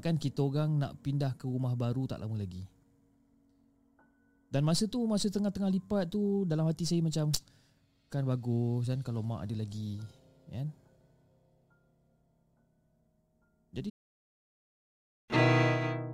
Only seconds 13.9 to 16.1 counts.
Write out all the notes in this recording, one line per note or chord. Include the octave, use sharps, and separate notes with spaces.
B2 D#3 E4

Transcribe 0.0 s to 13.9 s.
kan kita orang nak pindah ke rumah baru tak lama lagi dan masa tu masa tengah-tengah lipat tu dalam hati saya macam kan bagus kan kalau mak ada lagi kan? Jadi